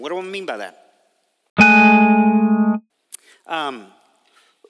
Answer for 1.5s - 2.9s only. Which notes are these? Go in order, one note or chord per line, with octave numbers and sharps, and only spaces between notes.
G#3 A3 G#5 F#6